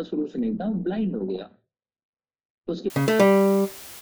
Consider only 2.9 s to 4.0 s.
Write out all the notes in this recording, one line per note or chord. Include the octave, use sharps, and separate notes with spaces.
C#3
A3
G3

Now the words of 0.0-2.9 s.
शुरू से नहीं था ब्लाइंड हो गया। उसकी